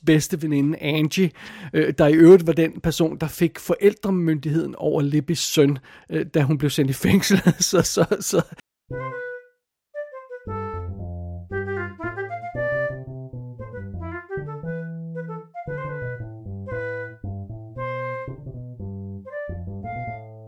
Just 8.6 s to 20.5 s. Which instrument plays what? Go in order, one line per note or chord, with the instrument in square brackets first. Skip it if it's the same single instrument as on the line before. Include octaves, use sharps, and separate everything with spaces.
[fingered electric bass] C3 [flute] B4
[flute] C5
B4
D5
C5
B4
[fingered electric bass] G2 [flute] A4
[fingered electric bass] F2
G2
F2
[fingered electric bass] G2 [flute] G4
[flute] G4
F4
E4
[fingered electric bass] A2 [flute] F4
[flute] G4
F5
F5
[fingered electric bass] B2 [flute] D5
[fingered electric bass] C3
C3
C3
B2
[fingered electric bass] A2 [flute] C5
[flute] B4
[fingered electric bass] G2
F2
[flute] E4
F4
G4
[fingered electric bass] D3
[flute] A4
[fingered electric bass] E3 [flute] B4
[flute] B4
A4
F5
[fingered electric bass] D3 [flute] B4
[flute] C5
[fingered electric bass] D3 [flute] B4
[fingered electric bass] B2
A2
G2
[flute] C5
[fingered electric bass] A2 [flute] B4
[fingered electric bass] G2
A2
[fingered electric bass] B2 [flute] C5
[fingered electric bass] C3
D3
C3
B2
G2
[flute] C5
D5
[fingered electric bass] F2
G2
[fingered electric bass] A2 [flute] F5
[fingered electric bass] B2
A2